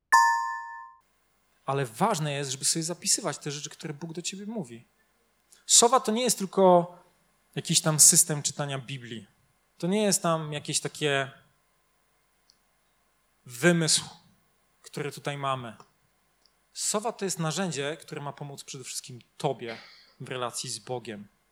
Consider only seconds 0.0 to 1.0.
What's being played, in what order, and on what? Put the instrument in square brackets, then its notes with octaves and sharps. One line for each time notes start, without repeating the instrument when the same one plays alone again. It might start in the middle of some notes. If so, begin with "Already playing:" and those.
[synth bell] A#5 C6 A6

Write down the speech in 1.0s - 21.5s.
Ale ważne jest, żeby sobie zapisywać te rzeczy, które Bóg do ciebie mówi. Sowa to nie jest tylko jakiś tam system czytania Biblii. To nie jest tam jakieś takie wymysł, który tutaj mamy. Sowa to jest narzędzie, które ma pomóc przede wszystkim Tobie w relacji z Bogiem